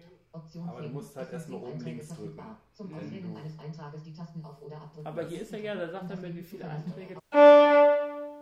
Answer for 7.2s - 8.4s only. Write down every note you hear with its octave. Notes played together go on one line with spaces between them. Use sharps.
D4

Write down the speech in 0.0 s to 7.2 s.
Option Aber du 10. musst halt Es erst sind mal oben links drücken. Zum Auswählen du- eines Eintrages die Tasten auf oder abdrücken. aber hier ist er ja, da sagt er mir, wie viele Einträge zu...